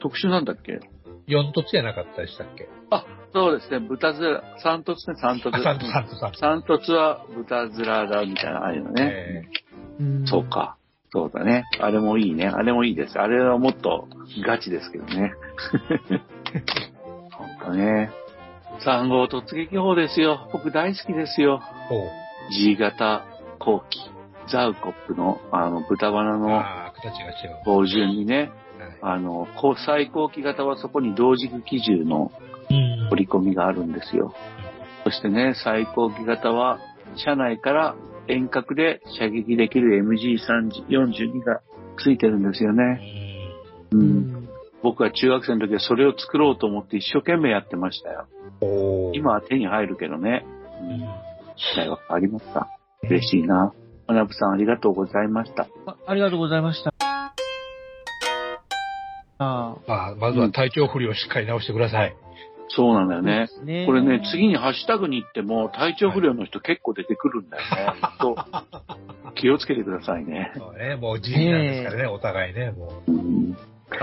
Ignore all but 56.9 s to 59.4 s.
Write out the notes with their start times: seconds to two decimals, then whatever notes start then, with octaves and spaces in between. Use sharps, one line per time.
57.01 C#4 G#5
57.38 C5
58.07 A#5
58.21 B3 F4 D#5 A#5
58.71 G5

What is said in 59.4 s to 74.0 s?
まあ、まずは体調不良をしっかり直してください。そうなんだよね。ねこれね、次にハッシュタグに行っても体調不良の人結構出てくるんだよね。と気をつけてくださいね。そうね、もう人なんですからね、お互いね、もう。うん